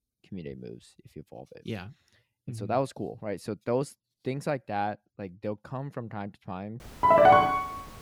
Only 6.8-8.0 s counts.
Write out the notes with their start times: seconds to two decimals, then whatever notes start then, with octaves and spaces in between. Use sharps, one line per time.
7.03 B5
7.10 E5
7.18 D5
7.25 F#5
7.32 C#6